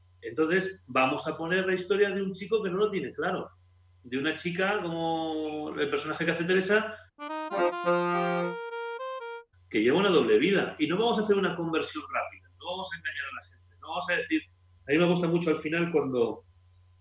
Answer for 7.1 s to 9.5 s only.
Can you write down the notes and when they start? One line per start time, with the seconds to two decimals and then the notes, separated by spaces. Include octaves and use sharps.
7.20 D4
7.29 D#4
7.50 G3 F4
7.58 F3
7.64 D#4
7.72 F4
7.86 F3
7.93 F4
8.14 G4
8.43 A#4
8.71 A#4
8.99 C5
9.20 A#4